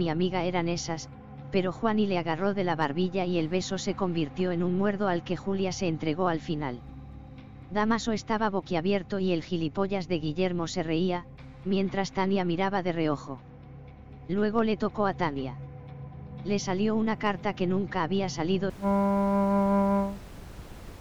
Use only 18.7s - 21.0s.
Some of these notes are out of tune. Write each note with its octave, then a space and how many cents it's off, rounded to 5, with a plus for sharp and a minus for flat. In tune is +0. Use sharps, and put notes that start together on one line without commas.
G3 +20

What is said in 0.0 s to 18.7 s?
mi amiga eran esas, pero Juani le agarró de la barbilla y el beso se convirtió en un muerdo al que Julia se entregó al final. Damaso estaba boquiabierto y el gilipollas de Guillermo se reía, mientras Tania miraba de reojo. Luego le tocó a Tania. Le salió una carta que nunca había salido